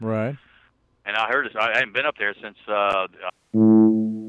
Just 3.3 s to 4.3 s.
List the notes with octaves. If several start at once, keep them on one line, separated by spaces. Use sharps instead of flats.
A2